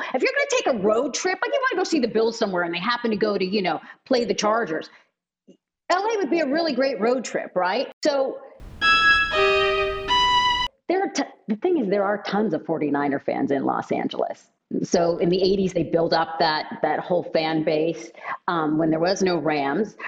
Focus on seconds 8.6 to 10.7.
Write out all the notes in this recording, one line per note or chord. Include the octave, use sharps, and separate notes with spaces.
E6 G#6
G4 D#5
B5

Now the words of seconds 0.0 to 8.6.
If you're going to take a road trip, like you want to go see the Bills somewhere and they happen to go to, you know, play the Chargers, LA would be a really great road trip, right? So